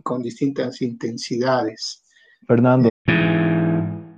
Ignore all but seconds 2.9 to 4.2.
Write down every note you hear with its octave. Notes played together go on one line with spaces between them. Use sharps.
G#2 E3